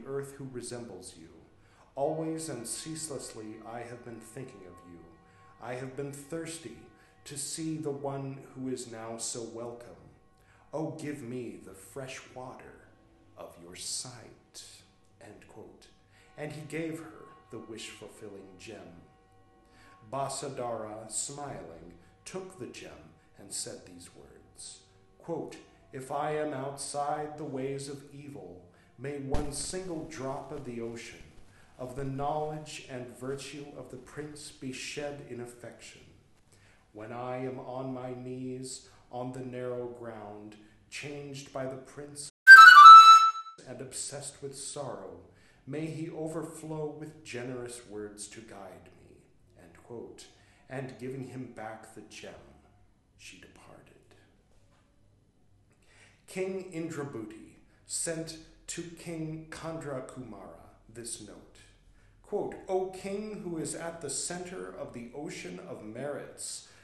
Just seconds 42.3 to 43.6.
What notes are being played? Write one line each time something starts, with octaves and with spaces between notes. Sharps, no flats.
G6
E6
F#6
D6
E6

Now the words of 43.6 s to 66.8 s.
and obsessed with sorrow, may he overflow with generous words to guide me. Quote. And giving him back the gem, she departed. King Indrabhuti sent to King Kumara this note quote, O king who is at the center of the ocean of merits,